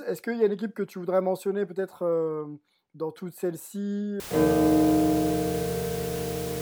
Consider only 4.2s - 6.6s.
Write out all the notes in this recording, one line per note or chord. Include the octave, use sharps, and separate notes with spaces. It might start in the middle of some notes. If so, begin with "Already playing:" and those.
F1 D#2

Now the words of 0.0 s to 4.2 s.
Est-ce qu'il y a une équipe que tu voudrais mentionner peut-être euh, dans toutes celles-ci?